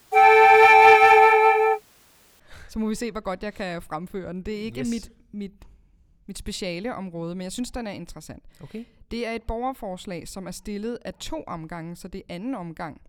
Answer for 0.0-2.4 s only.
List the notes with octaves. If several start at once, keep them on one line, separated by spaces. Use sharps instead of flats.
A4 G5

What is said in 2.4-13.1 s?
så må vi se, hvor godt jeg kan fremføre den. Det er ikke yes. mit, mit, mit speciale område, men jeg synes, den er interessant. Okay. Det er et borgerforslag, som er stillet af to omgange, så det er anden omgang.